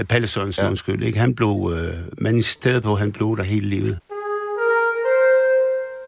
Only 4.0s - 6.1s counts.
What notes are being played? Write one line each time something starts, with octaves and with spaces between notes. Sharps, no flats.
G#4
A#4
C5